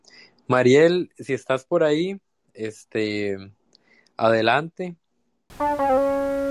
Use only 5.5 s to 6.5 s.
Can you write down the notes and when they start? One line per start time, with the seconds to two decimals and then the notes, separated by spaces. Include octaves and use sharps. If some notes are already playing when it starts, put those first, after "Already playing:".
5.60 D4
5.79 C#4
5.89 C4
5.97 C#4